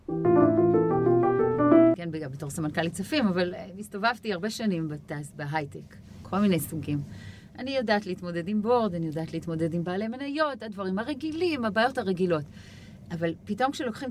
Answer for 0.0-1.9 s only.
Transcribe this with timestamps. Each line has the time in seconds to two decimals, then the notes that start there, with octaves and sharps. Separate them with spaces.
0.08 E3 G4
0.25 A2 F4
0.36 D4
0.41 A2 E4
0.57 E3 F4
0.73 E3 A4
0.89 B2 G4
1.06 B2 F4
1.22 B2 G4
1.38 B2 A4
1.54 B2 D4
1.71 B2 E4